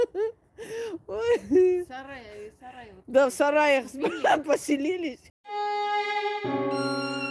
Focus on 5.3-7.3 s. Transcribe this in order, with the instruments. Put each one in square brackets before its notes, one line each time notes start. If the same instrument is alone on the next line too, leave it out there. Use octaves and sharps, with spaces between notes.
[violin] G#4
[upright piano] C3 C#4
[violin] F6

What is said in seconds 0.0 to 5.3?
Ой. Сарай, сарай. Вот да, в сараях поселились.